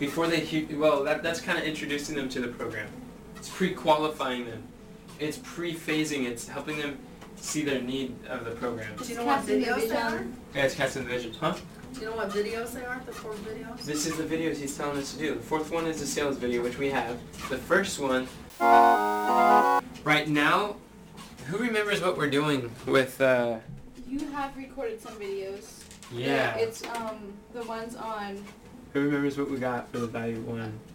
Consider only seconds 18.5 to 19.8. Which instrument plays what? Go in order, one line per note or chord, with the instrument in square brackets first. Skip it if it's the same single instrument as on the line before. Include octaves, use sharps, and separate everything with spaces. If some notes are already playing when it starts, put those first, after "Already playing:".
[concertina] A#3 C#4 F4 F5
F#5
F#5
G#3 D#4 G#4
G#3 B3 F4 G#4 A#5
F5
B4
C#4 F#4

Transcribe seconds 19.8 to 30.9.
right now, who remembers what we're doing with, uh, You have recorded some videos. yeah. It's um the ones on Who remembers what we got for the value one?